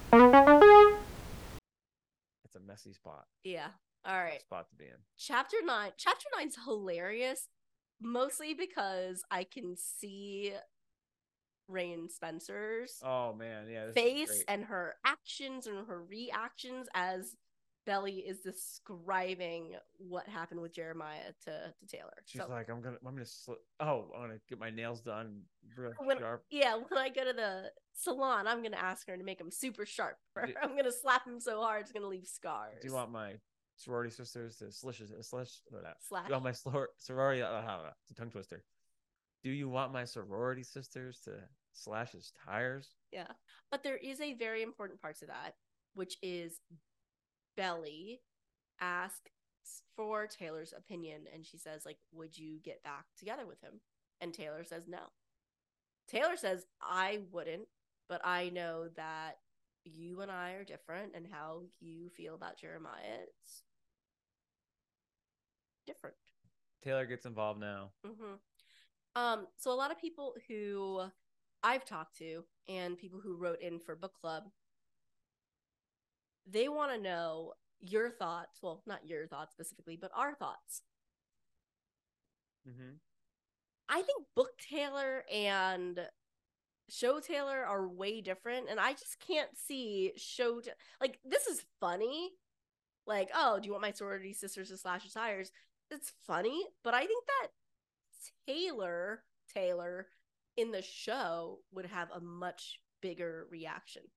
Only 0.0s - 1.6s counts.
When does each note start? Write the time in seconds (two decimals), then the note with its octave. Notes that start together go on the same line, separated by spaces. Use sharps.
0.13 A#3
0.19 B3
0.33 C#4
0.47 D4
0.61 G#4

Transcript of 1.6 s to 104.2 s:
It's a messy spot. Yeah. All right. Spot to be in. chapter nine chapter nine's hilarious mostly because i can see rain spencer's Oh man, yeah. Face and her actions and her reactions as belly is describing what happened with jeremiah to, to taylor She's so like, I'm gonna, I'm gonna, sli- oh, I'm gonna get my nails done real When- sharp. yeah when i go to the salon i'm gonna ask her to make them super sharp Do- i'm gonna slap him so hard it's gonna leave scars Do you want my sorority sisters to slish, uh, that? slash Do you want my slor- sorority? Uh, uh, it's a tongue twister. Do you want my sorority sisters to slash his tires? Yeah. But there is a very important part to that, which is Belly asks for Taylor's opinion and she says like would you get back together with him? And Taylor says no. Taylor says I wouldn't, but I know that you and I are different and how you feel about Jeremiah it's different. Taylor gets involved now. hmm Um, so a lot of people who I've talked to and people who wrote in for book club, they want to know your thoughts. Well, not your thoughts specifically, but our thoughts. Mm-hmm. I think book Taylor and show Taylor are way different, and I just can't see show Ta- like this is funny. Like, oh, do you want my sorority sisters to slash your tires? It's funny, but I think that Taylor Taylor in the show would have a much bigger reaction.